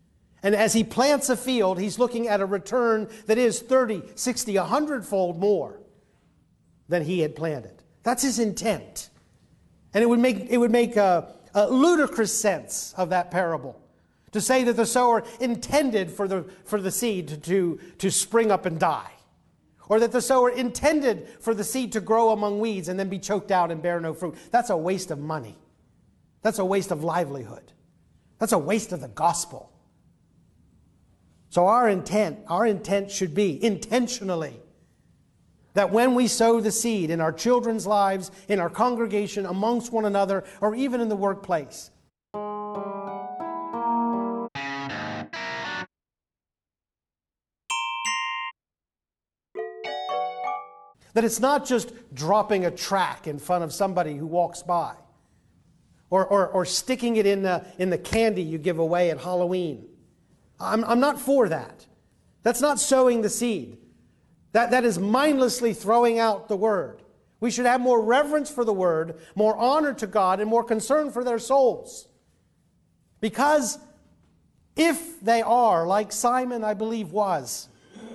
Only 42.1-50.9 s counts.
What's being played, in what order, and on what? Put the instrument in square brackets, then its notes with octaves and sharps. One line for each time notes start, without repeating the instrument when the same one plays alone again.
[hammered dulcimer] G#3
G3
F#5
E4
A#3
G3
[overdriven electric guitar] C#3
D#2 G#2
E4 A#4
F#3 D4
[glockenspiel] A#5 C6 D7 E7 G7
C6 A#6 C7 F7
[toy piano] F#4 A4 F5
[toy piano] D5 F5 G#5 [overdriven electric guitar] F#5
[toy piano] B4 D5 C#6
G5 G#5 D6